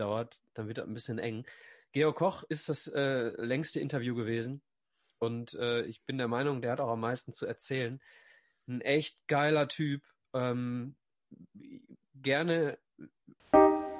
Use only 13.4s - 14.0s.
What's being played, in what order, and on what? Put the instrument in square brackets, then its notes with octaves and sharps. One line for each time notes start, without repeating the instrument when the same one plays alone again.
[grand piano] D#4 G4